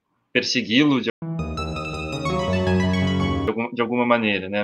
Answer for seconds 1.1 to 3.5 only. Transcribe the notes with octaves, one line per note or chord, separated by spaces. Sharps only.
E3
D#2 D#6
D#2 E6
D#2 D#6
E6
D#2 D#6
C#3 D#6
C#6
F#3
B5
F#2
A5
F#2 G#5
B5
F#2
C#6
C#3
B5
D#2 C#6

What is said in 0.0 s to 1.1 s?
persegui-lo de,